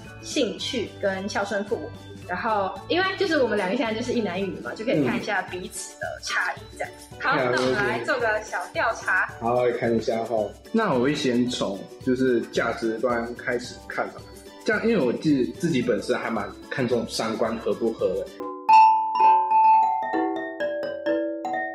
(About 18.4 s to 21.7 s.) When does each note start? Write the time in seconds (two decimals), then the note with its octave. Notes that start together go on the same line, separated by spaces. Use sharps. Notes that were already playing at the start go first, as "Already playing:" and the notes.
Already playing: D4 F#4 B4
18.69 A5
18.73 B5
19.15 B5
19.20 F#4 C#5 A5
19.51 A5
19.64 A5
19.73 G5
19.83 F#5
20.03 E5
20.13 E4 G4 B4 F#5
20.36 E5
20.60 D5
20.83 C#5
21.06 E4 B4 D5
21.45 F#5
21.53 E5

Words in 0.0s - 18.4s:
兴趣跟孝顺父母。然后，因为就是我们两个现在就是一男一女嘛，就可以看一下彼此的差异。这样，好，那我们来做个小调查。好，看一下哈。那我会先从就是价值观开始看吧。这样，因为我自自己本身还蛮看重三观合不合的。